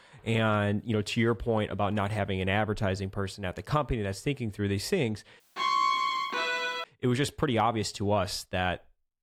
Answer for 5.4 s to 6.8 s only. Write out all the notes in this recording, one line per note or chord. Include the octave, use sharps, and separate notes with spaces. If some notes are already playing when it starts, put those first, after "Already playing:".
C6 C#6
B4 E5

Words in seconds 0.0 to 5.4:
And you know, to your point about not having an advertising person at the company that's thinking through these things,